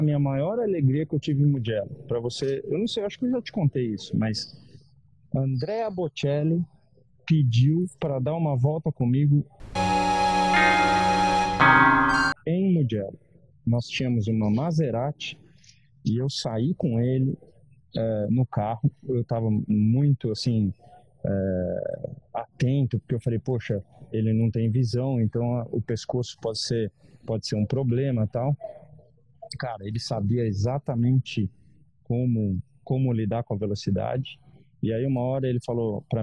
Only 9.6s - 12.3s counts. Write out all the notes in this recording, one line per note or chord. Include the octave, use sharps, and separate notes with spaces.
G2 F#3 G#5
D#4 F4
C3 D#3 C#4
F6 G6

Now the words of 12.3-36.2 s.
em Mugello. Nós tínhamos uma Maserati e eu saí com ele é, no carro. Eu estava muito assim é, atento porque eu falei, poxa, ele não tem visão, então o pescoço pode ser pode ser um problema, tal cara, ele sabia exatamente como como lidar com a velocidade. E aí uma hora ele falou para